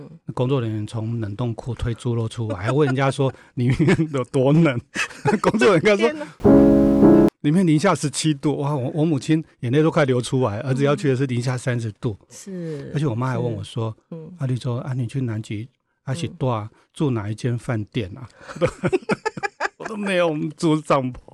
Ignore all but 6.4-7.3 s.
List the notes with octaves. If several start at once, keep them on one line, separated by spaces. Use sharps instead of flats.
C#2 C#3 E3 G#3 C#4
D3 F3 G#3 C#4 E4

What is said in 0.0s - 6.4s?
工作人员从冷冻库推猪肉出来，还问人家说里面有多冷，工作人员说。